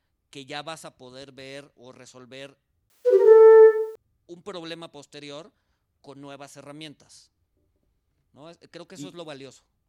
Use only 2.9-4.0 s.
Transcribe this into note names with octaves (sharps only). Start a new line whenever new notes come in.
B4
G4
A#4
A4